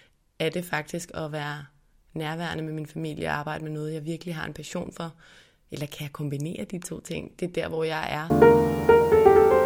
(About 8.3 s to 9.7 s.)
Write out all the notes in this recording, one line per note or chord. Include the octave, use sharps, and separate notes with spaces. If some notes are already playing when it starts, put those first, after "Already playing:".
Already playing: E2 D3 A3 D4 F4
A#4
A#4
A4
G4
A4
C5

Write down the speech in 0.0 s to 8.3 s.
er det faktisk at være nærværende med min familie og arbejde med noget, jeg virkelig har en passion for? Eller kan jeg kombinere de to ting? Det er der, hvor jeg er.